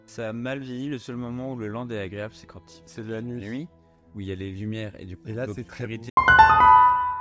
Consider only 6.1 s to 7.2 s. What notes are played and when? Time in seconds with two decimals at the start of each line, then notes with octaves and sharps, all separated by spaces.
6.17 C6
6.28 F#6
6.39 A5
6.50 D#6
6.60 B5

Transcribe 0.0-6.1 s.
Ça a mal vieilli. Le seul moment où le land est agréable, c'est quand il C'est de la nuit. nuit, où il y a les lumières et du coup Et là, c'est très